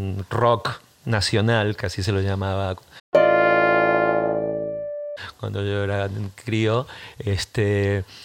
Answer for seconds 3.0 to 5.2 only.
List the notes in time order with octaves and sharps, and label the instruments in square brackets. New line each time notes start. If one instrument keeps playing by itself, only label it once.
[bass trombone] A1 [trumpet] F4 [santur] D5 [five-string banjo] D#5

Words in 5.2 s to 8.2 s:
cuando yo era crío, este,